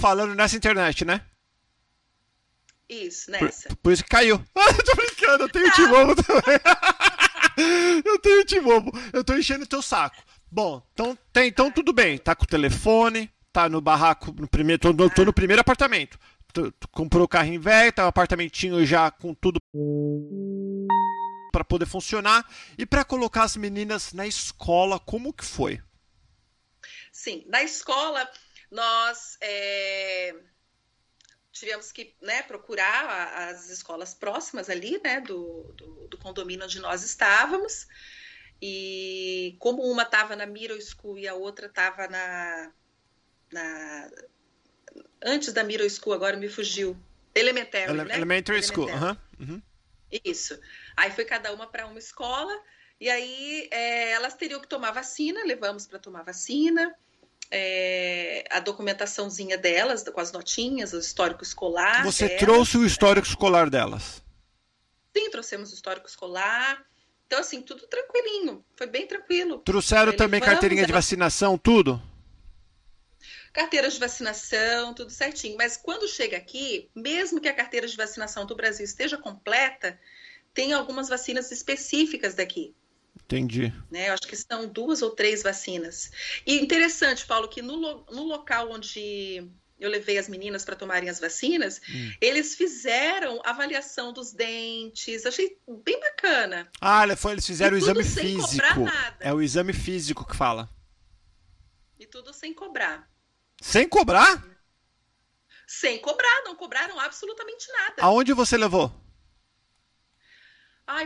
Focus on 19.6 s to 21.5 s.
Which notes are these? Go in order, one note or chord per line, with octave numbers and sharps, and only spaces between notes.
D3
G3
A#5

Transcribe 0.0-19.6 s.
falando nessa internet, né? Isso, nessa. Por, por isso que caiu. Ah, tô brincando, eu tenho tá. T-Mobile também. eu tenho T-Mobile, eu tô enchendo teu saco. Bom, então, tem, então tudo bem. Tá com o telefone, tá no barraco, no primeiro, tô, no, tô no primeiro apartamento. Tu, tu comprou o carrinho velho, tá um apartamentinho já com tudo